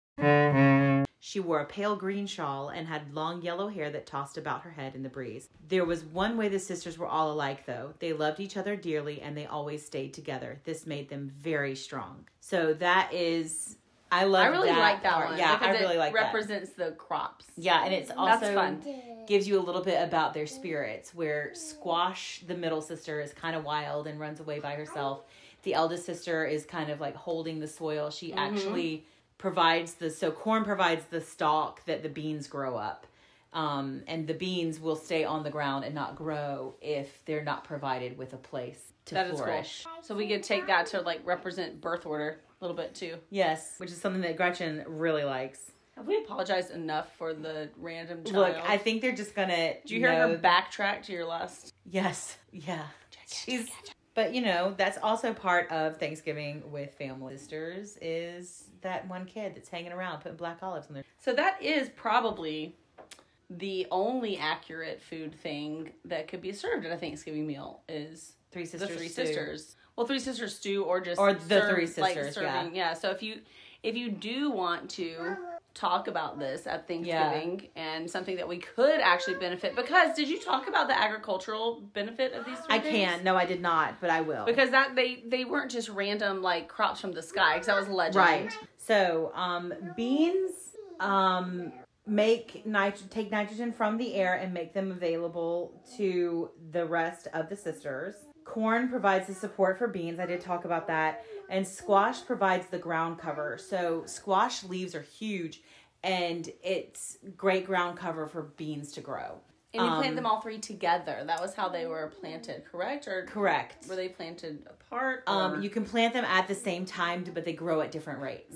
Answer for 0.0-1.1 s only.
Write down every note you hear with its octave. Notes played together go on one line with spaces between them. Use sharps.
D3
C#3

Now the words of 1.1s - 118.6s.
She wore a pale green shawl and had long yellow hair that tossed about her head in the breeze. There was one way the sisters were all alike, though. They loved each other dearly and they always stayed together. This made them very strong. So that is, I love. I really that like that part. one. Yeah, because I really it like that. represents the crops. Yeah, and it's also That's fun. gives you a little bit about their spirits. Where Squash, the middle sister, is kind of wild and runs away by herself. The eldest sister is kind of like holding the soil. She Mm-hmm. actually provides the so corn provides the stalk that the beans grow up. Um, and the beans will stay on the ground and not grow if they're not provided with a place to That is flourish. cool. So we could take that to like represent birth order a little bit too. Yes, which is something that Gretchen really likes. Have we apologized enough for the random child? Look, I think they're just gonna. Do you hear her backtrack to your last? Yes. Yeah. She's but you know, that's also part of Thanksgiving with family sisters is that one kid that's hanging around putting black olives in there. So that is probably the only accurate food thing that could be served at a Thanksgiving meal is Three sisters. the three stew. sisters. Well, three sisters stew or just Or the serve- three like, sisters, serving- yeah. So if you if you do want to talk about this at Thanksgiving and something that we could actually benefit because did you talk about the agricultural benefit of these? Three I can't. No, I did not, but I will. because that they they weren't just random like crops from the sky because that was legend. Right. So, um, beans um, make nit- take nitrogen from the air and make them available to the rest of the sisters. Corn provides the support for beans. I did talk about that. And squash provides the ground cover. So, squash leaves are huge and it's great ground cover for beans to grow. And you Um, plant them all three together. That was how they were planted, correct? Or Correct. were they planted apart? Um, you can plant them at the same time, but they grow at different rates.